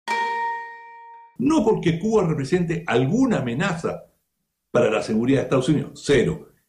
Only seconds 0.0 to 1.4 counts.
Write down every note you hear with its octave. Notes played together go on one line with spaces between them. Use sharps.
A#4 A#5